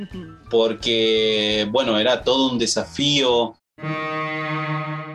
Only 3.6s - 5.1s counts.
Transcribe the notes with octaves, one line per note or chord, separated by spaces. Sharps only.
D#3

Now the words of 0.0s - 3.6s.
Porque, bueno, era todo un desafío.